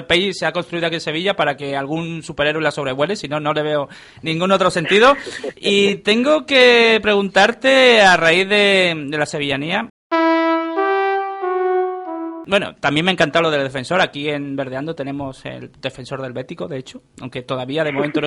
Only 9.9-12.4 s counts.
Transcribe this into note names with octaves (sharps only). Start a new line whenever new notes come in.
E4
G4
F#4
E4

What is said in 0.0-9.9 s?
Pelli se ha construido aquí en Sevilla para que algún superhéroe la sobrevuele, si no, no le veo ningún otro sentido. Y tengo que preguntarte a raíz de, de la sevillanía.